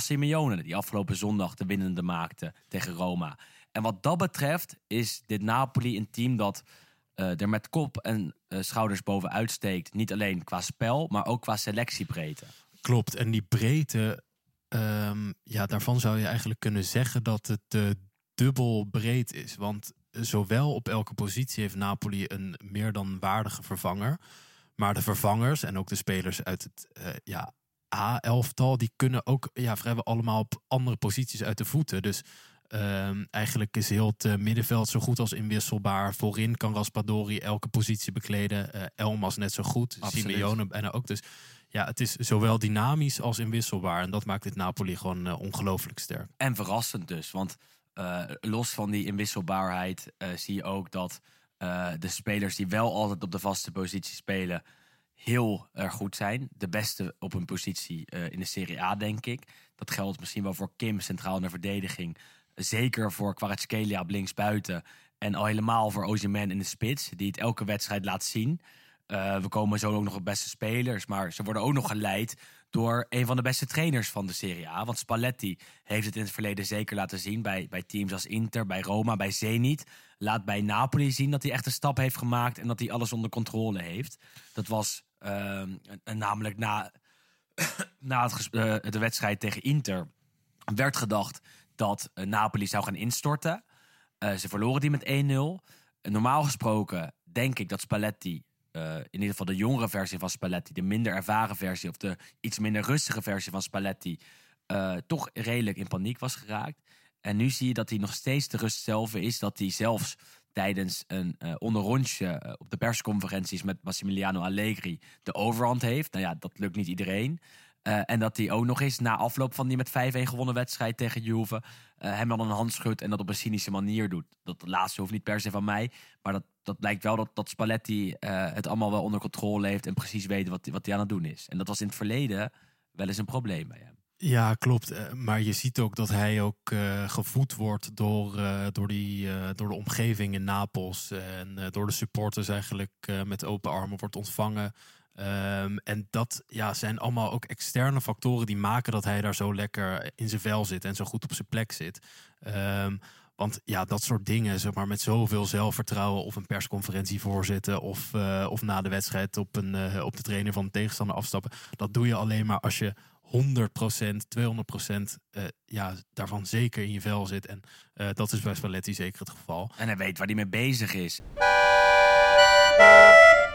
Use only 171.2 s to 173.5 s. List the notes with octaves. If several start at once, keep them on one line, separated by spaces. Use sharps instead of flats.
B4 D5 G5 G#5
G5 B5 F#6
G#3 A#4 E5
F5